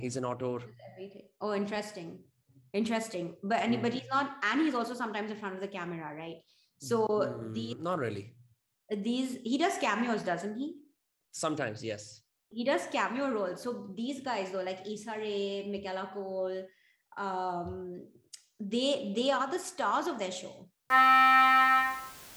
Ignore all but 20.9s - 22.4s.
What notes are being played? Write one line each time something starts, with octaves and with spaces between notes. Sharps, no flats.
C4